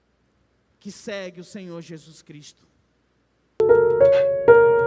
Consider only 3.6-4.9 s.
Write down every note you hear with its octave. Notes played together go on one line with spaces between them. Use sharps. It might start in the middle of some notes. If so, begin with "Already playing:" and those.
Already playing: F#4 A4
A#4
C#5
A#4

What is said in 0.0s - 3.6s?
que segue o Senhor Jesus Cristo.